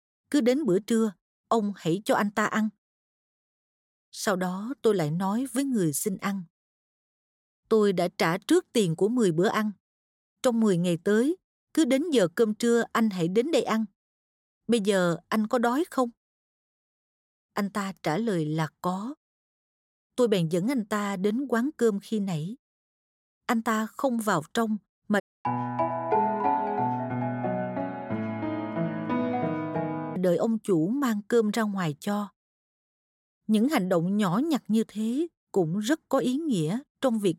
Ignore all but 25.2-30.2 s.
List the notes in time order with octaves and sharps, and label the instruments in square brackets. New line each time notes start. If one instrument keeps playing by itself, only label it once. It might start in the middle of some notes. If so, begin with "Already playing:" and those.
[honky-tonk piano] B2 [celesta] G#5 B5
[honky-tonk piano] E4 [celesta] G#5 B5
[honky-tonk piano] G#3 [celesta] F#5 A5
[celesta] B5
[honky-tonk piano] C#4 [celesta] F#5 A5
[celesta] G#5
[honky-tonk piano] B2 [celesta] F#5 A5
[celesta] E5
[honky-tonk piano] B2
[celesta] E5 G#5
G#5
[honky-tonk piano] F#3 [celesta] D#5 F#5
[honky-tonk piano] C#4 [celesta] E5
[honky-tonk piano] A2 [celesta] E5
[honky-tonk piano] D#4
E3
B3
[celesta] F#5
[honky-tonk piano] D#3 [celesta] E5
[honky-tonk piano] D#3 [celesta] E5 G#5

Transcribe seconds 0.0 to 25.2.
cứ đến bữa trưa, ông hãy cho anh ta ăn. Sau đó tôi lại nói với người xin ăn. Tôi đã trả trước tiền của 10 bữa ăn. Trong 10 ngày tới, cứ đến giờ cơm trưa anh hãy đến đây ăn. Bây giờ anh có đói không? Anh ta trả lời là có. Tôi bèn dẫn anh ta đến quán cơm khi nãy anh ta không vào trong mà